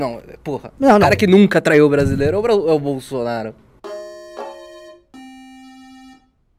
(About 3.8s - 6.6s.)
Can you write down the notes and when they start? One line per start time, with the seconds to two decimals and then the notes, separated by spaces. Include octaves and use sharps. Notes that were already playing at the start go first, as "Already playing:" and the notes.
3.84 G#3 F4 D#5
4.37 C#5 G5 A5
5.14 C4